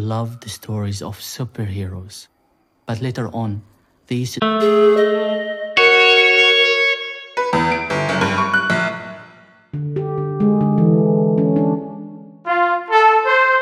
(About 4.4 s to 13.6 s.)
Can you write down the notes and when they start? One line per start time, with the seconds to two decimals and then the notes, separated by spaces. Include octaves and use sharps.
4.42 A3
4.61 G#4
4.97 D#5
5.77 F#4 A#4 C#5
7.37 B4
7.53 E2
7.72 D7
7.90 G1
8.09 F#1
8.21 G2
8.38 C#6
8.54 F#6
8.70 A#1
9.74 D3
9.96 G4
10.18 D3
10.40 G#3
10.61 D3
10.78 E3
11.38 C#4
11.56 D4
12.47 F4
12.91 A4
13.26 C5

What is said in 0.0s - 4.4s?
loved the stories of superheroes, but later on, these